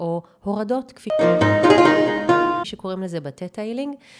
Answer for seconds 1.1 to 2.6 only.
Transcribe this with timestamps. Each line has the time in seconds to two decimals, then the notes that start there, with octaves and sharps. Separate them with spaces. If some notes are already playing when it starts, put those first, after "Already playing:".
Already playing: D#5
1.19 F3 A#3 D#4
1.41 G#2 D#4
1.63 G#3 D#4 F4
1.70 G#4
1.78 F4
1.85 D#3 D#4
2.07 G#3 D#4
2.29 D#3 F4